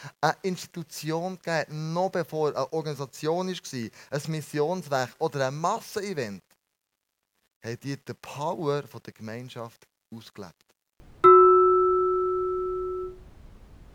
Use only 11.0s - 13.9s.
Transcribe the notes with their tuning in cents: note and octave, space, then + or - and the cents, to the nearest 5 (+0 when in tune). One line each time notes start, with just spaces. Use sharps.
F#4 -10 E6 +0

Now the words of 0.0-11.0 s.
eine Institution gab, noch bevor eine Organisation war, ein Missionswerk oder ein Massenevent, hat die die Power der Gemeinschaft ausgelebt.